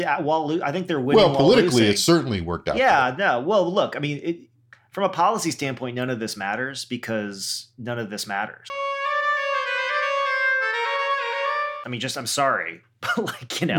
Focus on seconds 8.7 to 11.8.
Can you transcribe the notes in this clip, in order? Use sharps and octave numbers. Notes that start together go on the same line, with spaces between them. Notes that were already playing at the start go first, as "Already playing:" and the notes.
Already playing: C#5
D5
D5
C#5
C5
B4
C5
D5
C#5
C5
A4
A#4
C#5
C#5
C#5
A#4
C#5
D5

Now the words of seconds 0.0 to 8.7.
While I think they're winning. Well, politically, it certainly worked out. Yeah, no. Well, look, I mean, it, from a policy standpoint, none of this matters because none of this matters.